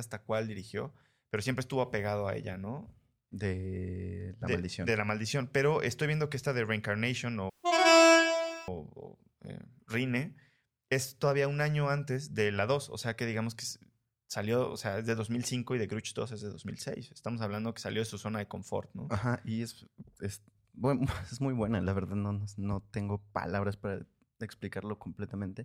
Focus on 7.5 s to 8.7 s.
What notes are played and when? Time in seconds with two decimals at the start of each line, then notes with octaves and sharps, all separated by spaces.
7.65 F4
7.71 E4
7.78 F#4
7.84 E4